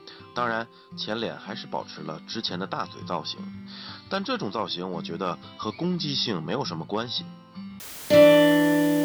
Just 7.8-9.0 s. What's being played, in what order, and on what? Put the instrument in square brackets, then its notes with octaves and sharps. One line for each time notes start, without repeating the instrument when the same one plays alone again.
[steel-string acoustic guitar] E3 D4